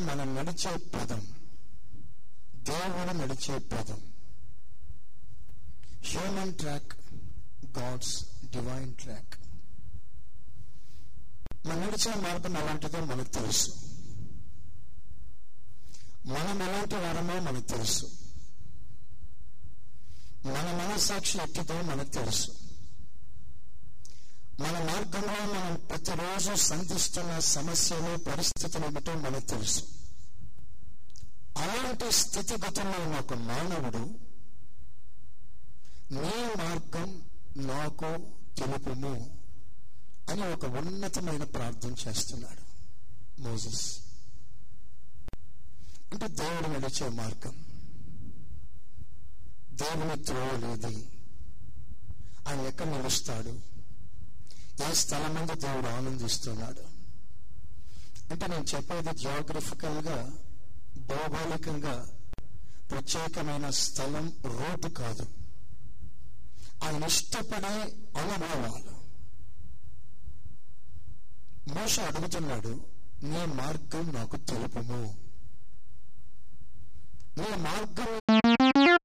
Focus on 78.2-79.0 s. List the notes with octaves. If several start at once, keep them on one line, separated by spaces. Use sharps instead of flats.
A3
A#3
C4
C#4
F4